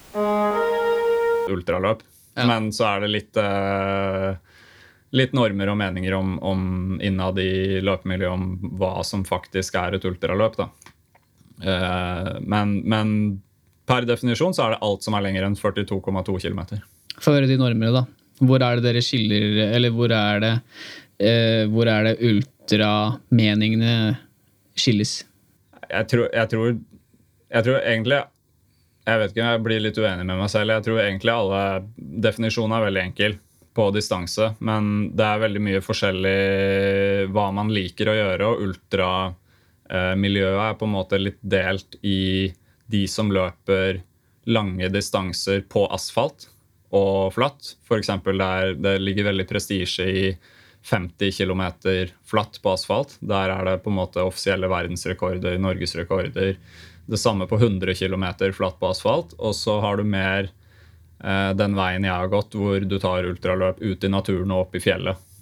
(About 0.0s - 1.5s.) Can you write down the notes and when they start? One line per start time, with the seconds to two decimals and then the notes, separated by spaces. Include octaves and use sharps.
0.16 G#3
0.55 A#4